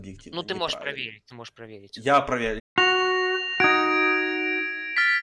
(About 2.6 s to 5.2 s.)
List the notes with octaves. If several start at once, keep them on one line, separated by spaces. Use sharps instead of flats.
F#4 A#6 F7
D#4 F#4 G#6 D7
F6 A6 B6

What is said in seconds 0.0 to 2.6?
объективно. Ну, ты можешь проверить, ты можешь проверить. Я проверю.